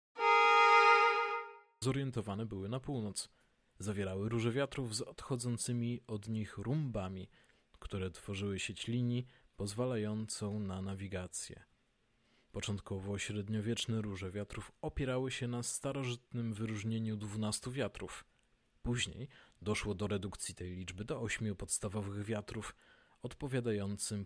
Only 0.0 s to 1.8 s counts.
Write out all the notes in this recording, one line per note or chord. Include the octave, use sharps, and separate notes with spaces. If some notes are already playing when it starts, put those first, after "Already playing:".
G#4 A#4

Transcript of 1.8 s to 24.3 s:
zorientowane były na północ. Zawierały róże wiatrów z odchodzącymi od nich rumbami, które tworzyły sieć linii pozwalającą na nawigację. Początkowo średniowieczne róże wiatrów opierały się na starożytnym wyróżnieniu dwunastu wiatrów. Później doszło do redukcji tej liczby do ośmiu podstawowych wiatrów, odpowiadającym